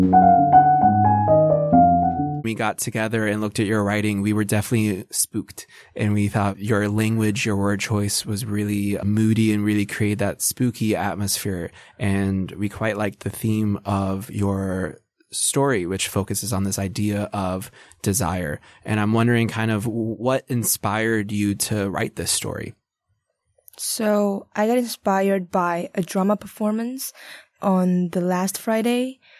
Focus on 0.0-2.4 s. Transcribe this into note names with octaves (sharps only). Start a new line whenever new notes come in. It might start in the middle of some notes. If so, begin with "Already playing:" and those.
Already playing: F#2
F#5
F5
D3
F#5
G#2 F#5
G#5
D#3 D#5
D5
F2 F5
F#5
D3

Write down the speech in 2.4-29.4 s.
we got together and looked at your writing, we were definitely spooked and we thought your language, your word choice was really moody and really created that spooky atmosphere. And we quite liked the theme of your story, which focuses on this idea of desire. And I'm wondering kind of what inspired you to write this story? So I got inspired by a drama performance on the last Friday.